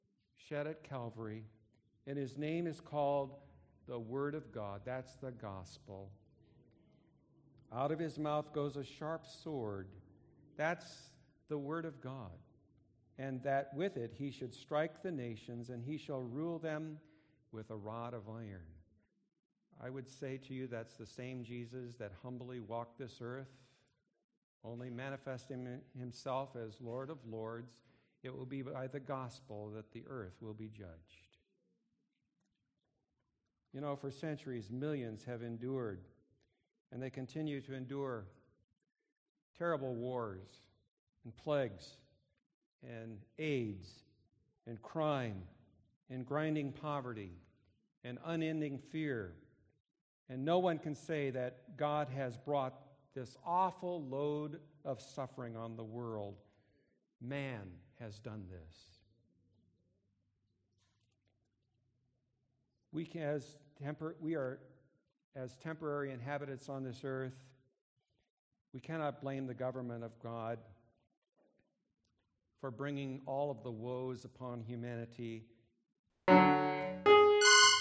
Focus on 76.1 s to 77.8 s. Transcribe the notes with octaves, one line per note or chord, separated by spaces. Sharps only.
D3 F#3
G#4
C6 F#6